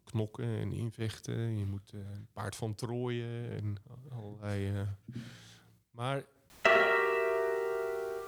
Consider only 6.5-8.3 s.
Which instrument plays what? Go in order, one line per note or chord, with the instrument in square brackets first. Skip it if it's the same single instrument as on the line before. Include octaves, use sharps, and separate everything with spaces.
[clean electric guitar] F#4 G4 A#4 E5